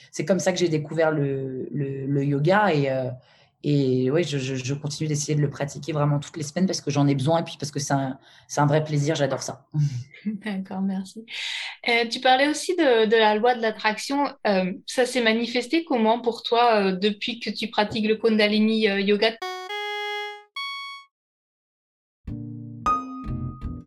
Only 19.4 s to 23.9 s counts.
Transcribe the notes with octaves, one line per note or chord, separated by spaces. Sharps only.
F#4
G#4
C#6
A#2 D3
C4 D#6
F1 B2
A#1 E2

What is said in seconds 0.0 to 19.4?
c'est comme ça que j'ai découvert le, yoga et euh, oui, je, continue d'essayer de le pratiquer vraiment toutes les semaines parce que j'en ai besoin et puis parce que c'est un, vrai plaisir, j'adore ça. D'accord, merci. Euh, tu parlais aussi de, la loi de l'attraction. Euh, ça s'est manifesté comment pour toi euh, depuis que tu pratiques le Kundalini Yoga?